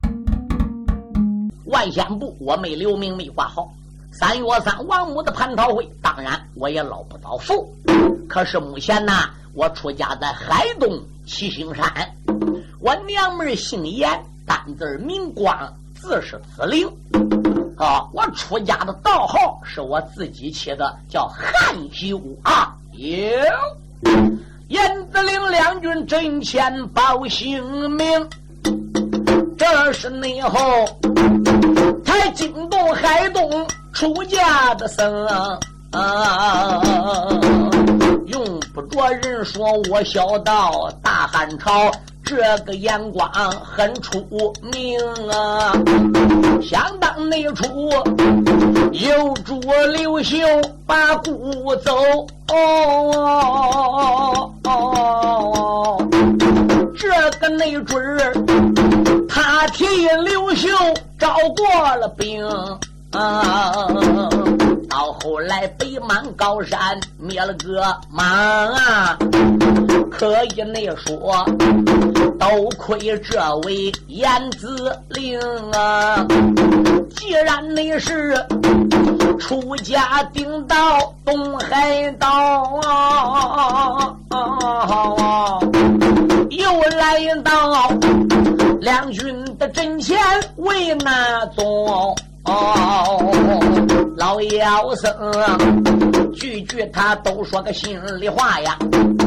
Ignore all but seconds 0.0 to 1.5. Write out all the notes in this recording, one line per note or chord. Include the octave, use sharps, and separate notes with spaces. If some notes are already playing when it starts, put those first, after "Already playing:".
A#3
A#3
B3
B3
A#3
A#3
G#3